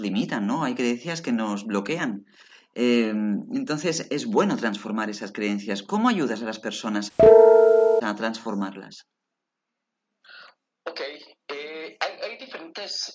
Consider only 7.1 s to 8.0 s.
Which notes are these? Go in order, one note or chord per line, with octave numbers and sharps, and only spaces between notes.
A4 A#4 E5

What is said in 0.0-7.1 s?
limitan, ¿no? Hay creencias que nos bloquean. Eh, entonces, es bueno transformar esas creencias. ¿Cómo ayudas a las personas